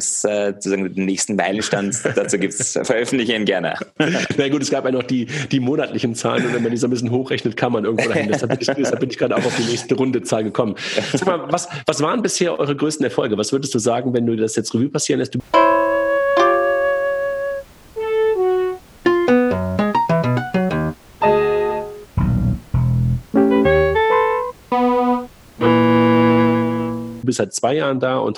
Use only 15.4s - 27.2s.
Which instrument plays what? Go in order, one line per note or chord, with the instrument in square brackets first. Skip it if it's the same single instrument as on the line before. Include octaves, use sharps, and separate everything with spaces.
[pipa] E4 C5 [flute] C#5
[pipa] F4 G4
[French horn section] A4
F#4
[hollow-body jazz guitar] F4
B3
F#2
G#3
A#5
E3
B2
F#5
F#3
D#2
[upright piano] D2 D#5 A5 [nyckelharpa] G#4
[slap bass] D#1 B1
E1
[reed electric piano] A3 C#4 G4
[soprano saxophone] B4
[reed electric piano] D#2 G4 [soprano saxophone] C#5
[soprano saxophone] A4
[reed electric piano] B4 B5 C6
[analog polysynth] B3
[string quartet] A#2 E3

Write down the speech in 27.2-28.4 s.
bist seit zwei Jahren da und